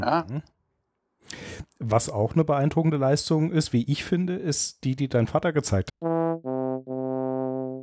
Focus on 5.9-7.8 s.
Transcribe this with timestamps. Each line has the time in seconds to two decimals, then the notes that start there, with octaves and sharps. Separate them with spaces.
6.02 E3
6.45 C3
6.88 C3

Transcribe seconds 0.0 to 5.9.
Ja? Was auch eine beeindruckende Leistung ist, wie ich finde, ist die, die dein Vater gezeigt